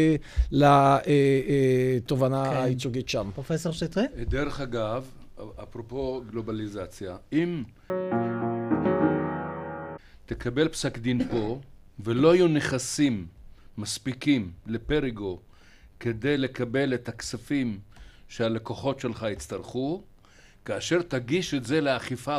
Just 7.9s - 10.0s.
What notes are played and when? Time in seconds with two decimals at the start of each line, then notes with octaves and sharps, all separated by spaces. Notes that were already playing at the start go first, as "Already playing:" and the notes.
Already playing: F#3
8.11 A#2
8.41 A#2
8.71 E2 D#3 G#3
8.85 F#3
9.01 E2 D#3